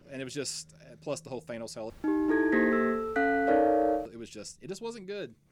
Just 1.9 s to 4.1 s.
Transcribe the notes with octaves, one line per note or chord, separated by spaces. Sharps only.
D#4 G4
D#4 E4 A4 G#6
A#3 G4 C5 G#6 A#6 B6
A4 E6
C#4 A4 F5 F#6 B6
D#4 A4 A#4 C#5 D5 F5